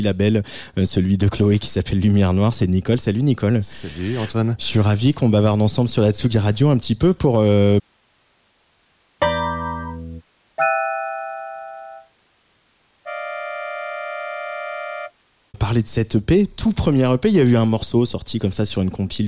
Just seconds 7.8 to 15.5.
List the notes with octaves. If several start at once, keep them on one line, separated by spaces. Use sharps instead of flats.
E2 E3 B3 D5 A#5 B5 G6
E5 G5 E6 F#6 A6 D#7
D5 D#5 F5